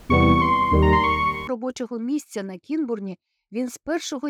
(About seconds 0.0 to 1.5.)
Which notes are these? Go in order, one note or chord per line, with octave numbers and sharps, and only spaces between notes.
E2 C3 E3 G3 B3 C#6
C6
D#2 D#3 G3
A#5
C6
C#6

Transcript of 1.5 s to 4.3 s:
робочого місця на Кінбурні, він з першого